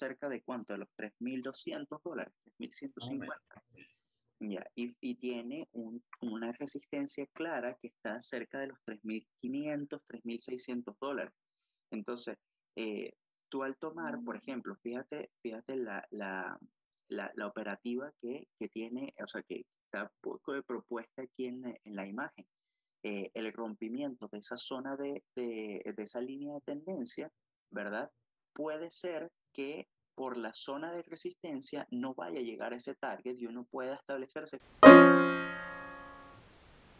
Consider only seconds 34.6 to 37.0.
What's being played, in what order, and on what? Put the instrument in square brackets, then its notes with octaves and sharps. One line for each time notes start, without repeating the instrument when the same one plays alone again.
[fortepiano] F3 C#4 C5 D#5